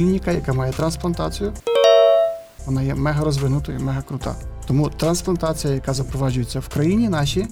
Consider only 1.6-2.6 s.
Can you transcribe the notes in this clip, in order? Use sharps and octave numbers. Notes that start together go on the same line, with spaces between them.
A#4
C#5
E5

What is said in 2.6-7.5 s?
вона є мега розвинутою, мега крута. Тому трансплантація, яка запроваджується в країні нашій,